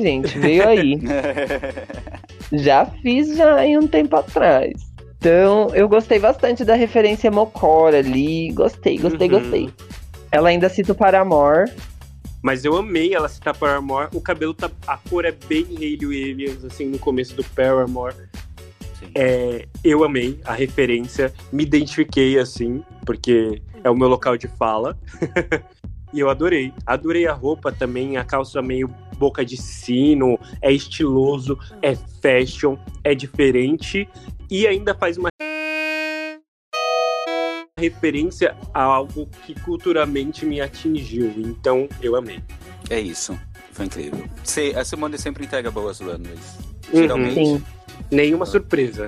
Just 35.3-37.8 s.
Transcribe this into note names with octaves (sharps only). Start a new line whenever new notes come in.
D#4
B4 D#5 E5 F#5
E4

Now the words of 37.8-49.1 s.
referência a algo que culturalmente me atingiu. Então, eu amei. É isso. Foi incrível. Se- a Simone sempre entrega boas runways. Uhum. Geralmente. Sim. Nenhuma surpresa,